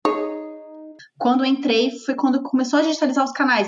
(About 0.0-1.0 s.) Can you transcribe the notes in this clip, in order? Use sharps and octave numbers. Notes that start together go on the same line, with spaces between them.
D#4 G#4 C#5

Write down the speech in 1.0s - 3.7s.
quando eu entrei foi quando começou a digitalizar os canais.